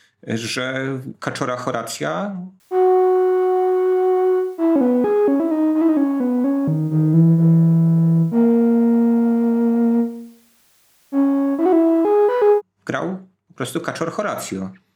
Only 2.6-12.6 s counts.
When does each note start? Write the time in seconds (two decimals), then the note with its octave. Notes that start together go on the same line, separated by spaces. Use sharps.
2.71 F#4
4.58 E4
4.76 C#4
4.81 B3
5.04 G#4
5.28 C#4
5.40 E4
5.51 D#4
5.75 D#4
5.81 E4
5.89 D#4
5.97 C#4
6.20 B3
6.44 C#4
6.68 D#3
6.91 D#3
7.14 E3
7.38 E3
8.32 A#3
11.12 C#4
11.59 E4
11.66 F#4
11.73 E4
12.05 G#4
12.29 B4
12.42 G#4